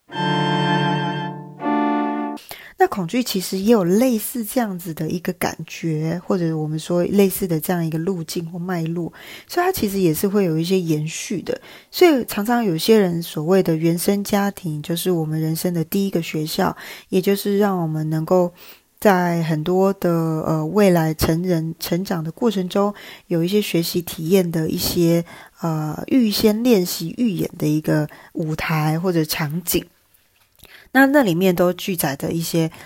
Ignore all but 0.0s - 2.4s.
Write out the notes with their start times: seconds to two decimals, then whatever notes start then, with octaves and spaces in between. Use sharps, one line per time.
0.12 D3 D#3 F#3 F4 A5 G6
1.59 A3 D4 F4 F#4